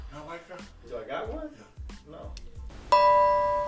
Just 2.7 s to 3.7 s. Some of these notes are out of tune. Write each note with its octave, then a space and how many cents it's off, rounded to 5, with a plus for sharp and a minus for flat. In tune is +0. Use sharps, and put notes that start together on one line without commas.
D5 +0 B5 +0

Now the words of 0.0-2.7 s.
I like her. Do I got one? No.